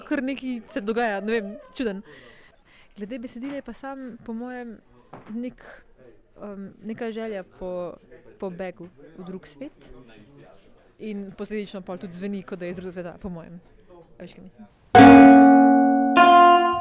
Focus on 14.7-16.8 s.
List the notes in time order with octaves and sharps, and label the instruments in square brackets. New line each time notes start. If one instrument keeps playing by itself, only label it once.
[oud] A#3 C#4 [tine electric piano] F#5
[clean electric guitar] F4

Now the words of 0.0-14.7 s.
kar nekaj se dogaja, ne vem, čuden. Glede besedila je pa sam, po mojem, nek, um, neka želja po, po begu v drug svet. In posledično pa tudi zveni, kot da je iz drugega sveta, po mojem. Veš, kaj mislim?